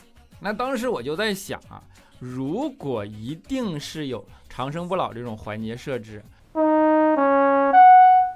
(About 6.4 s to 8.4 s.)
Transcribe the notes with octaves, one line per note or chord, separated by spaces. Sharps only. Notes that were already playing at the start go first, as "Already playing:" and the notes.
D#4
C#4
F#5